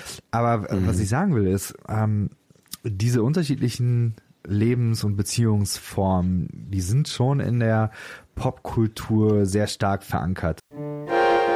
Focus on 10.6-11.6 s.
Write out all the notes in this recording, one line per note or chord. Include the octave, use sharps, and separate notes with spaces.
D3
F4 G#4 A#4 C5 C#5 G5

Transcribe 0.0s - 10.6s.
Aber mhm. was ich sagen will, ist, ähm, diese unterschiedlichen Lebens- und Beziehungsformen, die sind schon in der Popkultur sehr stark verankert.